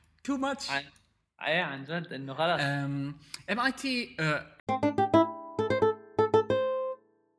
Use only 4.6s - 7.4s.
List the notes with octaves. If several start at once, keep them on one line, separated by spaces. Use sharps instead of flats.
C4
D4
G4
E4
A4
C5
A4
A4
A4
C5